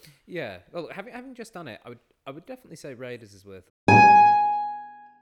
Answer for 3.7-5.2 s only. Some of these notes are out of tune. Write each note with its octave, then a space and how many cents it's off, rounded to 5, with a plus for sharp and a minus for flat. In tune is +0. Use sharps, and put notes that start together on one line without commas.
G#5 +0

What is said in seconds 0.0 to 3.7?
Yeah. Well, having having just done it, I would I would definitely say Raiders is worth